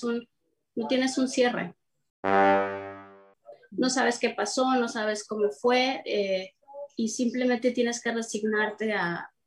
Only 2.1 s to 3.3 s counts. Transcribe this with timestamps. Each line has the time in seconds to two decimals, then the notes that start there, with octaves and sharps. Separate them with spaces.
2.23 G2